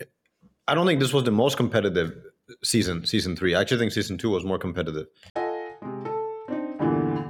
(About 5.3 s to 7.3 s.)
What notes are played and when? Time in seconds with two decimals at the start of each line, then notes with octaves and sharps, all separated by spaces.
5.35 F4 A4 D#5 F#5 G#5
5.82 C3 G#3
6.05 A4
6.48 C4 D4 D#4
6.79 E2 G2 A#2 D3 E3